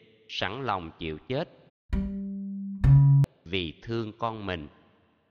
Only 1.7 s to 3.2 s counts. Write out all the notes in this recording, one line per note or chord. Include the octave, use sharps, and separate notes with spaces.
G3
C#3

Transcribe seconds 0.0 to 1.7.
sẵn lòng chịu chết